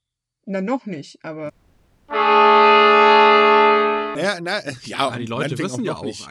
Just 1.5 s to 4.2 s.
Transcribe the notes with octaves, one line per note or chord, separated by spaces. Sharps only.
A3 D4 G#4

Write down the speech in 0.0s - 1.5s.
Na, noch nicht, aber.